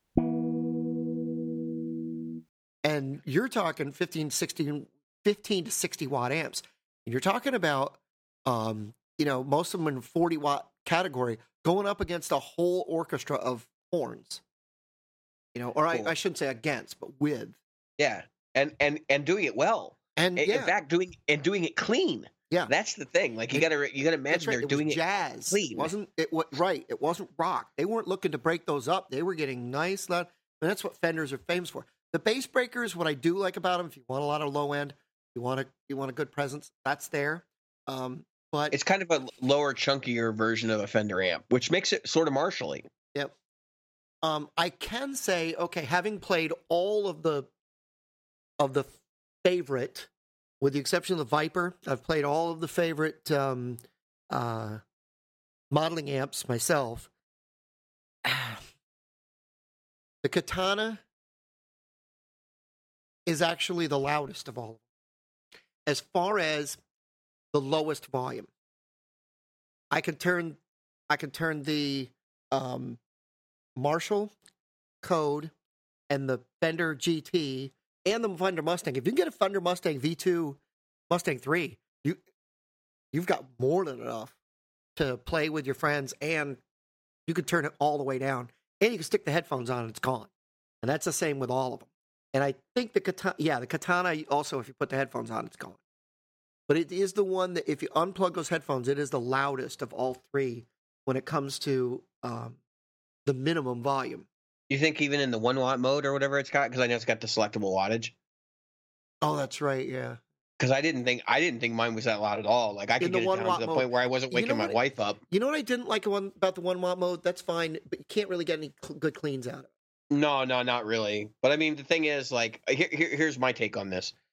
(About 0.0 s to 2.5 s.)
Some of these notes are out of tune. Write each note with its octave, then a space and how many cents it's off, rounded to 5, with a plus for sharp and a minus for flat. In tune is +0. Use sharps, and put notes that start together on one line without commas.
E3 -10 B3 -45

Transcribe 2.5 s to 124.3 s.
and you're talking 15, 16, 15 to sixty watt amps. And you're talking about, um, you know, most of them in 40 watt category going up against a whole orchestra of horns. You know, or Cool. I, I shouldn't say against, but with. Yeah, and and and doing it well. And In- yeah, In fact, doing and doing it clean. Yeah. that's the thing. Like you It- got to you got to imagine right. they're It doing was it. jazz. clean. It wasn't it? What right? It wasn't rock. They weren't looking to break those up. They were getting nice loud. And that's what Fenders are famous for. The bass breakers. What I do like about them, if you want a lot of low end, you want a you want a good presence. That's there. Um, but It's kind of a lower, chunkier version of a Fender amp, which makes it sort of martially. Yep. Um, I can say, okay, having played all of the of the favorite, with the exception of the Viper, I've played all of the favorite um, uh, modeling amps myself. the Katana is actually the loudest of all of them, as far as the lowest volume. I can turn, I can turn the um, Marshall Code and the Fender GT and the Fender Mustang. If you can get a Fender Mustang V2, Mustang 3, you you've got more than enough to play with your friends and you can turn it all the way down and you can stick the headphones on and it's gone. And that's the same with all of them. And I think the katana, yeah, the katana also, if you put the headphones on, it's gone. But it is the one that if you unplug those headphones, it is the loudest of all three when it comes to um, the minimum volume. You think even in the one watt mode or whatever it's got, because I know it's got the selectable wattage. Oh, that's right. Yeah. Because I didn't think I didn't think mine was that loud at all. Like I In could get it down to the mode. point where I wasn't You waking know my wife up. You know what I didn't like about the one watt mode? That's fine, but you can't really get any good cleans out of it. No, no, not really. But I mean, the thing is, like, here, here, here's my take on this.